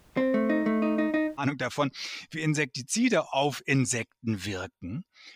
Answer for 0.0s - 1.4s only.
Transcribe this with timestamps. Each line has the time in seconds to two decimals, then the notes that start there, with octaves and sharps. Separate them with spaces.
0.17 C4
0.34 A3
0.49 D#4
0.66 A3
0.82 D#4
0.98 D#4
1.14 D#4